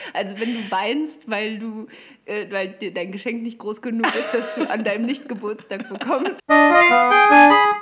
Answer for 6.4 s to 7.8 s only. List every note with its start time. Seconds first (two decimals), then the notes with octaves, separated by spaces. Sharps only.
6.50 D4 D#5
6.70 F4 D#5
6.80 F5
6.90 B3
7.11 G#4 G5
7.30 D4 G#5
7.50 G#4 B5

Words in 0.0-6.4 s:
Also wenn du weinst, weil du, äh, weil dir dein Geschenk nicht groß genug ist, dass du an deinem Nicht-Geburtstag bekommst,